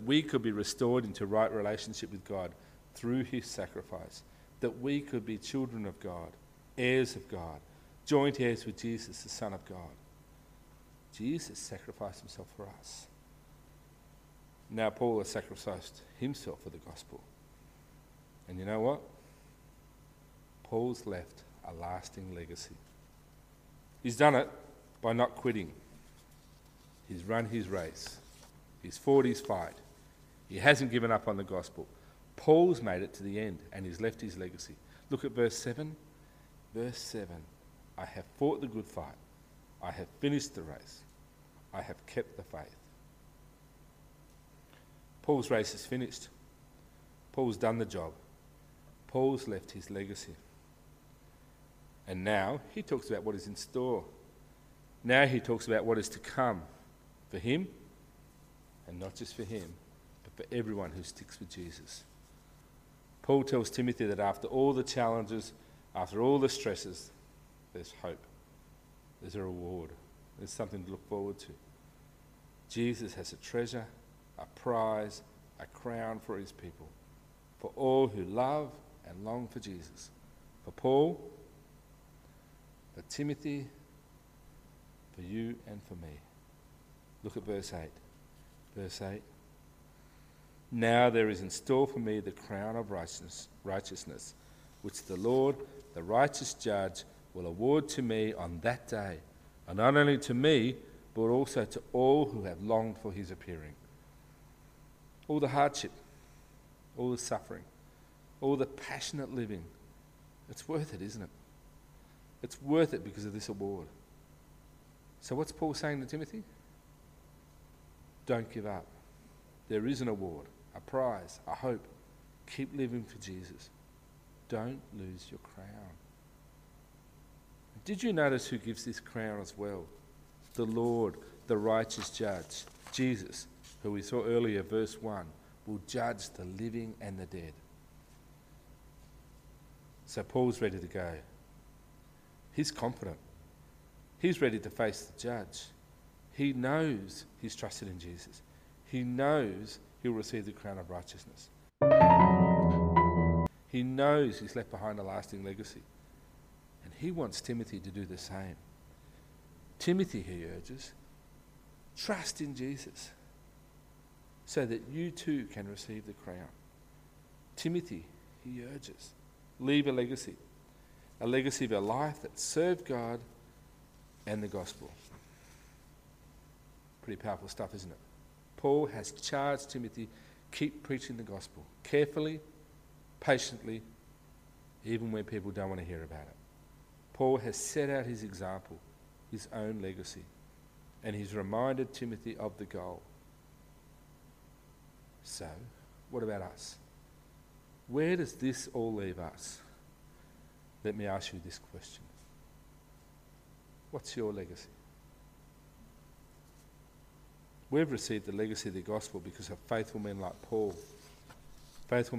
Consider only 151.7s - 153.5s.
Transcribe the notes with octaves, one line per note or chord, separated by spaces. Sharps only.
C#3 D5
D#5
F2 A5
A#5
F#3 B5
F2
E2
E2
F3 B5
E2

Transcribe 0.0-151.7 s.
we could be restored into right relationship with God through his sacrifice, that we could be children of God, heirs of God, joint heirs with Jesus, the Son of God. Jesus sacrificed himself for us. Now, Paul has sacrificed himself for the gospel. And you know what? Paul's left a lasting legacy. He's done it by not quitting. He's run his race. He's fought his fight. He hasn't given up on the gospel. Paul's made it to the end and he's left his legacy. Look at verse 7. Verse 7 I have fought the good fight. I have finished the race. I have kept the faith. Paul's race is finished. Paul's done the job. Paul's left his legacy. And now he talks about what is in store. Now he talks about what is to come for him, and not just for him, but for everyone who sticks with Jesus. Paul tells Timothy that after all the challenges, after all the stresses, there's hope. There's a reward. There's something to look forward to. Jesus has a treasure, a prize, a crown for his people, for all who love and long for Jesus. For Paul, for Timothy, for you and for me. Look at verse 8. Verse 8. Now there is in store for me the crown of righteousness, righteousness, which the Lord, the righteous judge, will award to me on that day, and not only to me, but also to all who have longed for his appearing. All the hardship, all the suffering, all the passionate living, it's worth it, isn't it? It's worth it because of this award. So, what's Paul saying to Timothy? Don't give up. There is an award, a prize, a hope. Keep living for Jesus. Don't lose your crown. Did you notice who gives this crown as well? The Lord, the righteous judge, Jesus, who we saw earlier, verse 1, will judge the living and the dead. So Paul's ready to go. He's confident. He's ready to face the judge. He knows he's trusted in Jesus. He knows he'll receive the crown of righteousness.